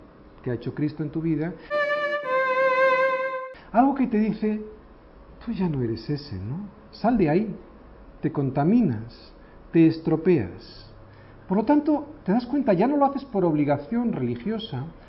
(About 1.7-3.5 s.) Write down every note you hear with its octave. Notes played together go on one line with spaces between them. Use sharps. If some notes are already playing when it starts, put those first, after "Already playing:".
Already playing: D5
C5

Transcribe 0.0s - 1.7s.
que ha hecho Cristo en tu vida,